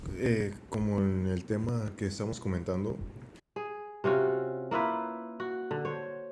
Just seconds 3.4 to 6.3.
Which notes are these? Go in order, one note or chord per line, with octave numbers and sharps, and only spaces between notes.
G#4
C3 C#4 F4 F#4
A#3 E4 F4 B4
F#4
D3
C5 C#5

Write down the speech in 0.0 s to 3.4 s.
eh, como en el tema que estamos comentando,